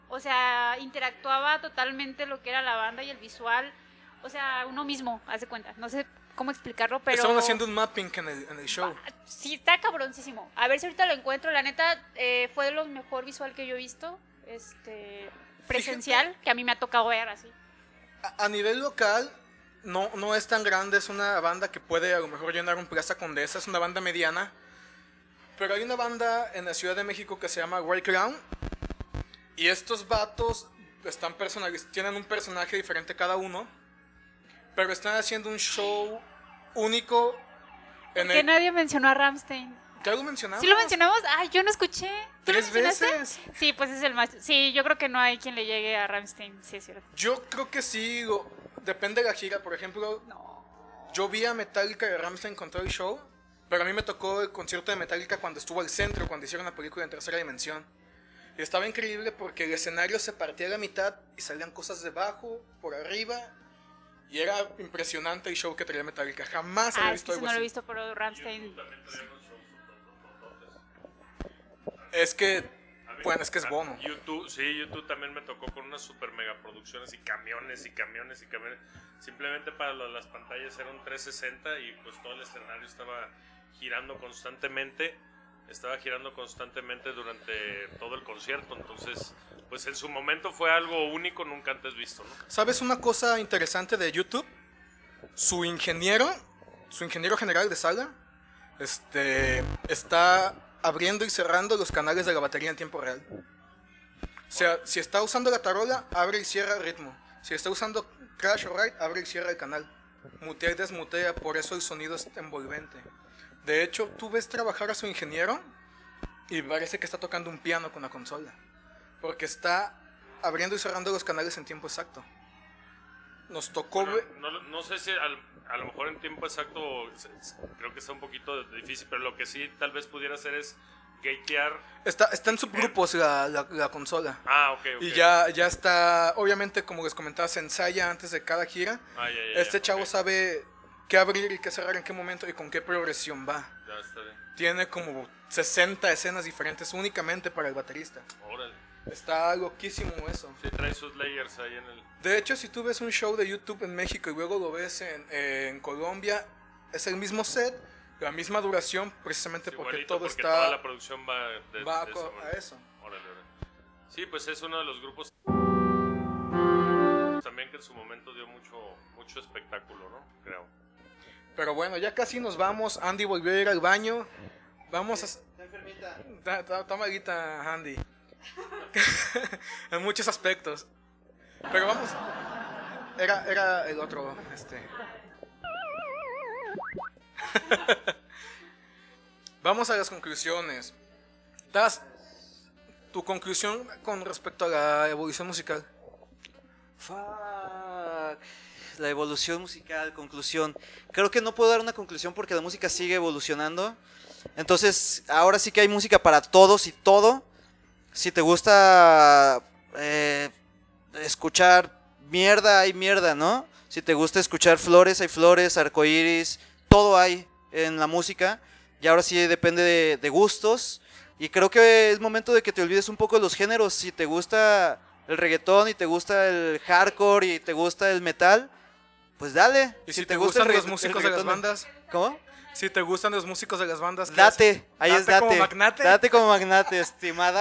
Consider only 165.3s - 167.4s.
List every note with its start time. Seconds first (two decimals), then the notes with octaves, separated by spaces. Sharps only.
165.47 E2 G#2 F#3 G4
166.52 F3 G4
166.97 D4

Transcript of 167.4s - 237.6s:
también que en su momento dio mucho, mucho espectáculo, ¿no? Creo. Pero bueno, ya casi nos vamos. Andy volvió a ir al baño. Vamos a... Está enfermita. Está, está- está malita, Andy. en muchos aspectos. Pero vamos. Era, era el otro, este. vamos a las conclusiones. Das tu conclusión con respecto a la evolución musical. Fuck. La evolución musical, conclusión. Creo que no puedo dar una conclusión porque la música sigue evolucionando. Entonces, ahora sí que hay música para todos y todo. Si te gusta eh, escuchar mierda, hay mierda, ¿no? Si te gusta escuchar flores, hay flores, arcoíris, todo hay en la música. Y ahora sí depende de, de gustos. Y creo que es momento de que te olvides un poco de los géneros. Si te gusta el reggaetón y te gusta el hardcore y te gusta el metal, pues dale. Y si, te, gustan el los músicos de las bandas, ¿Cómo? si te gustan los músicos de las bandas, ¿qué Date, ahí es Date como date. magnate. Date como magnate, estimada.